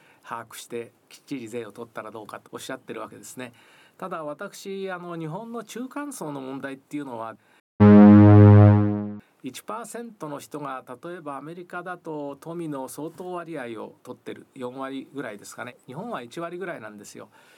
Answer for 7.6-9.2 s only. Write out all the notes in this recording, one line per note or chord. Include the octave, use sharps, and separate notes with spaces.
G#2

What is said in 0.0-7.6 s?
把握してきっちり税を取ったらどうかとおっしゃってるわけですね。ただ私あの日本の中間層の問題っていうのは